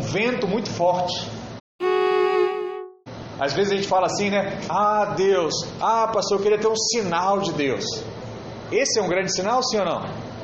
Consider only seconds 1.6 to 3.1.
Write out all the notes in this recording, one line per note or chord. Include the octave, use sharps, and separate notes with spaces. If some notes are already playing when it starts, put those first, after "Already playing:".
F#4 G#4